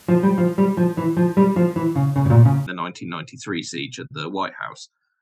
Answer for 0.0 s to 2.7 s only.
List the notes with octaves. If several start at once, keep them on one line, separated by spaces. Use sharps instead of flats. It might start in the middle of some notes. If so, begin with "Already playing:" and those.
F3
G3
F3
G3
F3
E3
F3
G3
F3
E3
C#3
C#3
A2
A#2
C#3